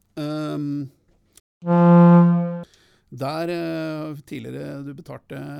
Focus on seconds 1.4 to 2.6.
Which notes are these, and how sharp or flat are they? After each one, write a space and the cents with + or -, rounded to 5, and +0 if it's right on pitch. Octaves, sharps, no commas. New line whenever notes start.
F3 -20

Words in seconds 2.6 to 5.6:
der uh, tidligere du betalte